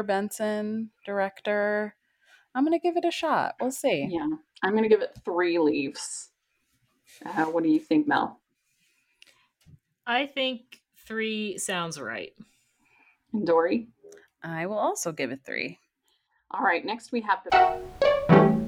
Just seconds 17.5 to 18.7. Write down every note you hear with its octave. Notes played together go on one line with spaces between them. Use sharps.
F#4 A#4 E5 F#5 G5
C#5 D5
E3 F#3 G3 A3 C#4 G4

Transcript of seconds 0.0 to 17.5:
Benson, director. I'm gonna give it a shot. We'll see. Yeah, I'm gonna give it three leaves. Uh, what do you think, Mel? I think 3 sounds right. And Dory? I will also give it three. All right, next we have The